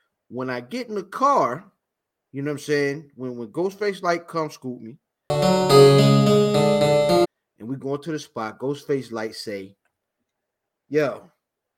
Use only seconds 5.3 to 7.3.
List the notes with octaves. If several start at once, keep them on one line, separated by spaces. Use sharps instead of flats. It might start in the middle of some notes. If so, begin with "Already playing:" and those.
Already playing: D3 F#4
F#3
C#3 G#4
G#3
G#3
D3
D3
F3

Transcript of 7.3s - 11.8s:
and we going to the spot, Ghostface Light say, Yo,